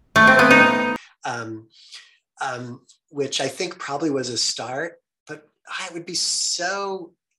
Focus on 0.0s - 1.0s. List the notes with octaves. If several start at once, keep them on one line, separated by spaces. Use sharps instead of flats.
A3
C4
B3
D#4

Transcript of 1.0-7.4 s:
Um, um, which I think probably was a start, but it would be so